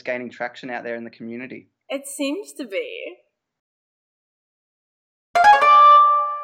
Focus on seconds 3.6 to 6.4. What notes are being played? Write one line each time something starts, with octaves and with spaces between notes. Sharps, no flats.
F5
G#5
C#5
D5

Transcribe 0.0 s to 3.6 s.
gaining traction out there in the community. It seems to be.